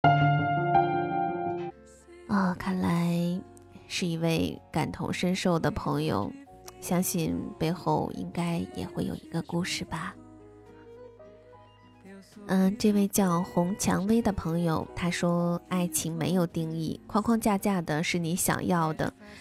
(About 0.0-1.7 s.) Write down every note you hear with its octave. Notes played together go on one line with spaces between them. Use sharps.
D3 F5
D3
D3
F3
F3 G5
F3
F3
F3
F3